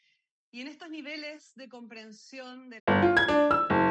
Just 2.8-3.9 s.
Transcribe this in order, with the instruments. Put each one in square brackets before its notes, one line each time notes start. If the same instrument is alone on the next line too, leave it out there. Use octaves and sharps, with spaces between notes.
[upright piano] G1
F4
G#6
D4
E6
F#1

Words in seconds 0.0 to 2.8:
Y en estos niveles de comprensión de